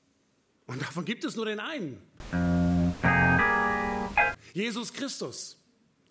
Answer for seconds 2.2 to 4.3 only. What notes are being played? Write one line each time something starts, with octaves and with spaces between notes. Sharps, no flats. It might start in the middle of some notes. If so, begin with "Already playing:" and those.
F2
F2 C3 A#3 C4 D#4 G#4
G3 A#3 G#4 A#4 B4
A#4 C5 C#5 E5 F5 G#5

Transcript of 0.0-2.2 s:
Und davon gibt es nur den einen,